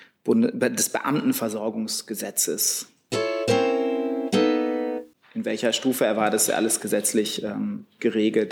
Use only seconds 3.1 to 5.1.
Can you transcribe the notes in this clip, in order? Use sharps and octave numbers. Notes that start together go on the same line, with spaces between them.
E4 F4 A4 A#4 C#5
C4 C#4 E4 A#4 C5
A#3 B3 D#4 A4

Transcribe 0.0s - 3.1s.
Bunde des Beamtenversorgungsgesetzes.